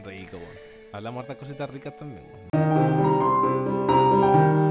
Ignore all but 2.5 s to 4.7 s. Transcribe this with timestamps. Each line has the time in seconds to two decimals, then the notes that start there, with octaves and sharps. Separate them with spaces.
2.53 D#3 D#5
2.71 G5
2.76 C3
2.87 G5
2.98 G3
3.04 A#5
3.20 C3 C6
3.43 C3
3.66 G3
3.88 C3 A#5
4.11 G3
4.22 G5
4.34 D#3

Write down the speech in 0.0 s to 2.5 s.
Rico, weón. Hablamos hartas cositas ricas también, weón.